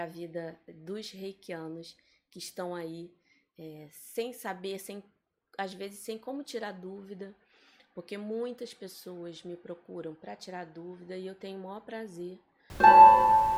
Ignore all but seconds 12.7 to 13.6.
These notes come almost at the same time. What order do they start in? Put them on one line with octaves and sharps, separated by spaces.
C5 A5 B5 C#5